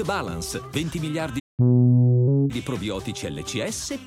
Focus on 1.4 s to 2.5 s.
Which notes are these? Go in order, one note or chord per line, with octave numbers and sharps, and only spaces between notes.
B2
C#3